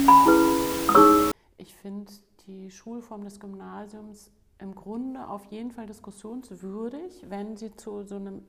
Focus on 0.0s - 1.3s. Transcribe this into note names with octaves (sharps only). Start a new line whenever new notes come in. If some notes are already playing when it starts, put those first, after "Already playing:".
Already playing: C#4
G#5 B5
E4 G#4 B4
D#6
D#4 G#4 C#5 C#6 E6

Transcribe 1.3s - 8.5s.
ich finde die Schulform des Gymnasiums im Grunde auf jeden Fall diskussionswürdig, wenn sie zu so einem